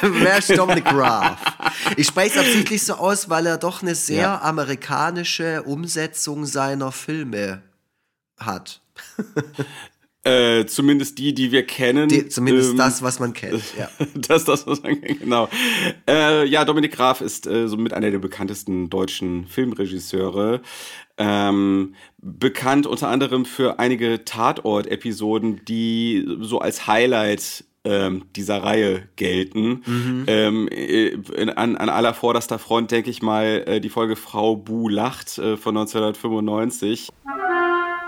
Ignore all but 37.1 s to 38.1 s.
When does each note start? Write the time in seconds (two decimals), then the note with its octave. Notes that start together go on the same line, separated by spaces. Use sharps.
37.26 C#4
37.31 E5
37.37 G4
37.42 F#5
37.48 F4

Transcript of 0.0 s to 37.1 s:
Graf. Wer ist Dominic Graf? Ich spreche es absichtlich so aus, weil er doch eine sehr ja. amerikanische Umsetzung seiner Filme hat. Äh, zumindest die, die wir kennen. Die, zumindest ähm, das, was man kennt. Ja. das, das, was man kennt, genau. Äh, ja, Dominik Graf ist äh, somit einer der bekanntesten deutschen Filmregisseure. Ähm, bekannt unter anderem für einige Tatort-Episoden, die so als Highlight ähm, dieser Reihe gelten. Mhm. Ähm, äh, in, an, an aller vorderster Front denke ich mal äh, die Folge Frau Bu lacht äh, von 1995.